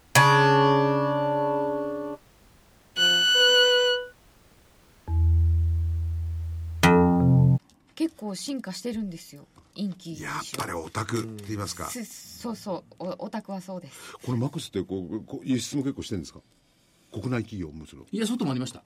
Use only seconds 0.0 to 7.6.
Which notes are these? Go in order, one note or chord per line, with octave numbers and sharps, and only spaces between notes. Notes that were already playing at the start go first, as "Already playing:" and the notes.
C#3 D4
F3 F#6
B4
E2
F2
C3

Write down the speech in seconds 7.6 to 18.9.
結構進化してるんですよ陰気やっぱりオタクって言いますか。すそうそうおオタクはそうですこれマックスってこう、こう輸出も結構してるんですか？国内企業もちろん。いや、外もありました。